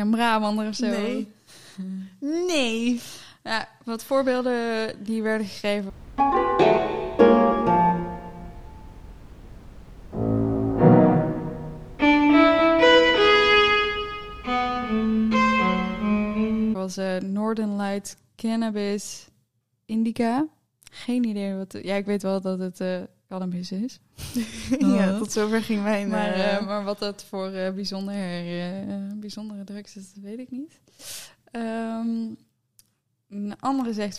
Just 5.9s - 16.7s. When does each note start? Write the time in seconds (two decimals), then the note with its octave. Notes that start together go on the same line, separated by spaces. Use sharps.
6.18 C#4 G#5
6.32 F4 G4 B4
6.59 F#3 G#3 A3
7.19 G3 G#3 A#3 F4 A#4 C#5
7.66 F3
10.14 A1
10.77 B2 D#3 E3 F#3 A#3 B3
12.00 D4
12.32 E4
12.80 B4
13.17 G#4
14.46 B3
14.86 A3
15.31 C5
15.62 F#3
15.99 G#3
16.35 A3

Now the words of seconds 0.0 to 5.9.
een Brabander of zo. Nee. Nee. Ja, wat voorbeelden die werden gegeven